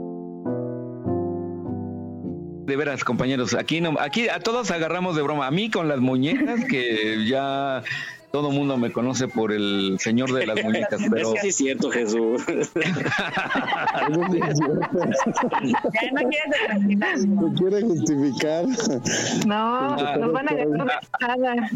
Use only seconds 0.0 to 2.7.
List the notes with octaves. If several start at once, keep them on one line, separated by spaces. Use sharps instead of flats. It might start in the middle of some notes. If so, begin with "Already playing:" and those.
Already playing: F3 A3 C4
B2 B3 E4 B4 D5
G2 F3 C4 F4
G2 E3 B3 D4
F2 D3 F3 C4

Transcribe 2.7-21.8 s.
de veras, compañeros. Aquí no, aquí a todos agarramos de broma. A mí con las muñecas, que ya todo mundo me conoce por el señor de las muñecas, pero Es que sí es cierto, Jesús. Ya no quieres ¿Te quiere justificar? No, nos van a agarrar nada.